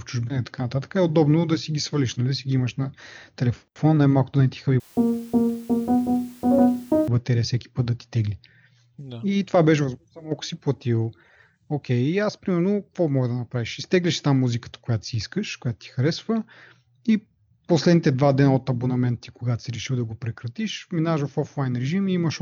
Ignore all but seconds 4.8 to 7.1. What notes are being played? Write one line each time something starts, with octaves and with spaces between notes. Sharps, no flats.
A#3
A#3
A#3
B3
B3
B3
C#4
B3
D#4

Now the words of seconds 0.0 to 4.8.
чужбина и така нататък, е удобно да си ги свалиш, нали, да си ги имаш на телефона, най-малко да не ти хаби